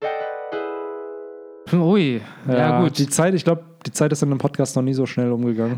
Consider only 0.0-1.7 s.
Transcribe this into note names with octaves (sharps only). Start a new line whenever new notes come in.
A4 C5 D5 D#5 F#5 G5
B4
E4 G#4 B4 C5